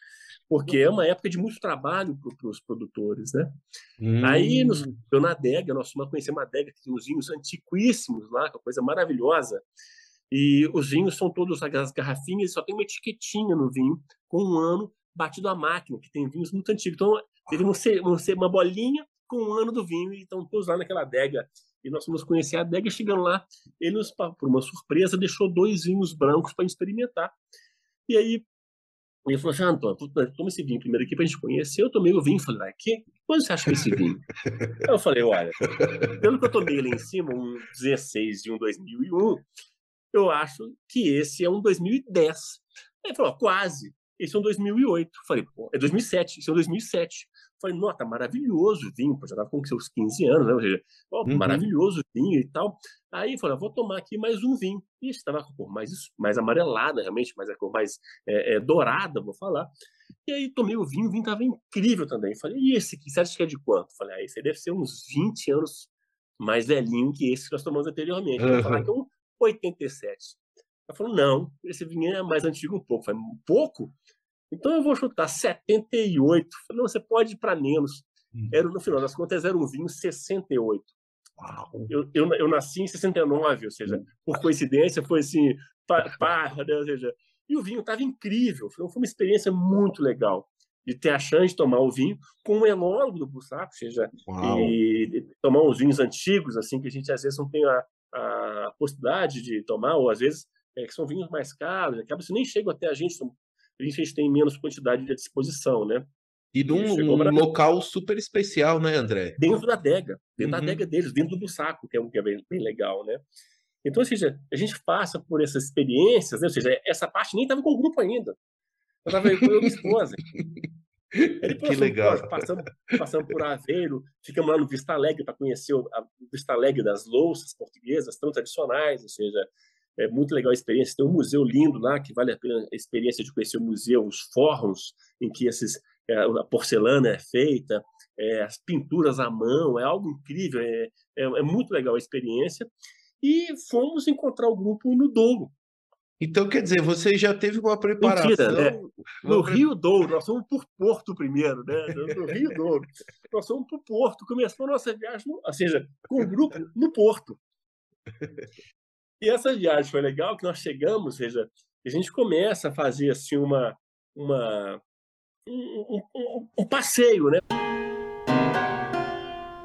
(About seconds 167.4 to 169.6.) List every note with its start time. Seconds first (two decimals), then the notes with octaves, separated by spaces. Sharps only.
167.50 A#3 G#4 G#5
168.27 C3 D#3 G#3 B3
168.53 A#2 G4 C#5 F#5
168.93 F4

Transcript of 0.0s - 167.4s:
porque é uma época de muito trabalho para os produtores, né? Hum. Aí nos eu na adega, nós fomos conhecer uma adega que tem uns vinhos antiquíssimos lá, que é uma coisa maravilhosa. E os vinhos são todos as garrafinhas, só tem uma etiquetinha no vinho com um ano batido à máquina, que tem vinhos muito antigos. Então, teve uma bolinha com um ano do vinho e estão todos lá naquela adega e nós fomos conhecer a adega, chegando lá, ele nos, por uma surpresa, deixou dois vinhos brancos para experimentar. E aí ele falou assim, ah, Antônio, toma esse vinho primeiro aqui para a gente conhecer. Eu tomei o vinho e falei, ah, que, quanto você acha desse vinho? aí eu falei, olha, pelo que eu tomei ali em cima, um 16 de um 2001, eu acho que esse é um 2010. Aí ele falou, quase. Esse é um 2008. falei, pô, é 2007. Esse é um 2007. Falei, nota, tá maravilhoso vinho, já estava com seus 15 anos, né? Ou seja, ó, uhum. maravilhoso vinho e tal. Aí falei, vou tomar aqui mais um vinho. E estava com a cor mais, mais amarelada, realmente, mais a cor mais é, é, dourada, vou falar. E aí tomei o vinho, o vinho estava incrível também. Falei, e esse aqui, você acha que é de quanto? Falei, ah, esse deve ser uns 20 anos mais velhinho que esse que nós tomamos anteriormente. Uhum. Falar que é um 87. Ela falou, não, esse vinho é mais antigo um pouco. Falei, um pouco? Então eu vou chutar 78. Falei, não, você pode ir para menos. Hum. Era, no final das contas, era um vinho 68. Uau. Eu, eu, eu nasci em 69, ou seja, por coincidência, foi assim, pá, né, ou seja, e o vinho estava incrível. Foi uma experiência muito legal de ter a chance de tomar o vinho com um enólogo do Bussaco, ou seja, e, tomar uns vinhos antigos, assim, que a gente às vezes não tem a, a possibilidade de tomar, ou às vezes é, que são vinhos mais caros, acaba se nem chegam até a gente, são a gente tem menos quantidade de disposição, né? E um, um pra... local super especial, né, André? Dentro da adega, dentro uhum. da adega deles, dentro do saco, que é, um, que é bem, bem, legal, né? Então, ou seja, a gente passa por essas experiências, né? ou seja, essa parte nem estava com o grupo ainda. Eu estava com a minha esposa. Aí, que legal. Passamos, passamos por Aveiro, ficamos lá no Vista Alegre para conhecer o Vista Alegre das louças portuguesas, tão tradicionais, ou seja, é muito legal a experiência. Tem um museu lindo lá que vale a pena a experiência de conhecer o museu, os fóruns em que esses, é, a porcelana é feita, é, as pinturas à mão, é algo incrível, é, é, é, muito legal a experiência. e fomos encontrar o grupo no Douro. Então, quer dizer, você já teve uma preparação. Mentira, né? No Rio Douro, nós fomos por Porto primeiro, né? No Rio Douro. Nós fomos por Porto, começou a nossa viagem, no, ou seja, com o grupo no Porto. E essa viagem foi legal, que nós chegamos, ou seja, a gente começa a fazer assim uma, uma um, um, um passeio, né?